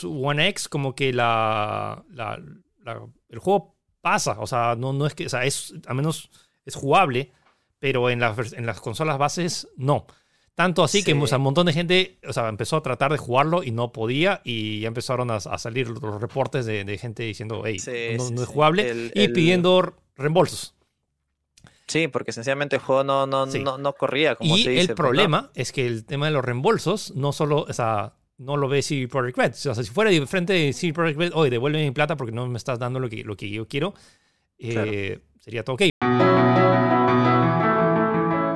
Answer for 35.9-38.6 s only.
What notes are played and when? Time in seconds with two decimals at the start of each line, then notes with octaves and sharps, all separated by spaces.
36.02 B2
36.19 F#3 C#4 E4
36.37 B2
36.55 F#3 C#4 E4
36.73 B2
36.90 B3 E4
37.08 B2
37.25 B3 E4
37.42 E3
37.60 A3 E4
37.78 E3
37.96 A3 E4
38.14 E3
38.31 C#4 E4